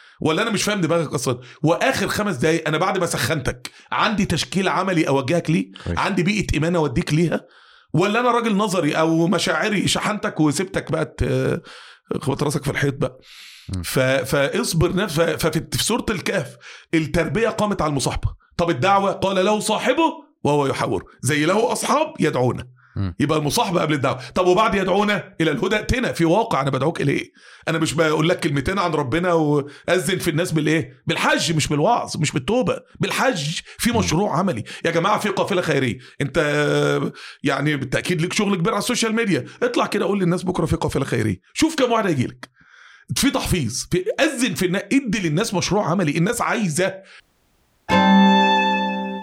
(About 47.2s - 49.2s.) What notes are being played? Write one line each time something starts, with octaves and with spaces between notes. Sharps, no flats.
G3 C4 D#4 A5